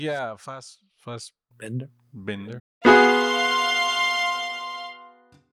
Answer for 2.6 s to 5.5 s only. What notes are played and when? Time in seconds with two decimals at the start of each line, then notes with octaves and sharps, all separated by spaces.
2.85 B3 F#4 G#4 F5 C6